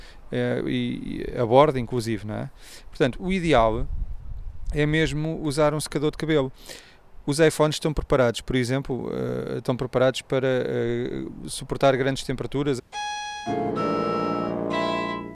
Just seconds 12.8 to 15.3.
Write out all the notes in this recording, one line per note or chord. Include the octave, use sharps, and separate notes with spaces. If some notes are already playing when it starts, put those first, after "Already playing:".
G#5
A#1 A2 C#3 G#3 A3 F5
E3 A3 D4 A#4 E6
E4 E5 C6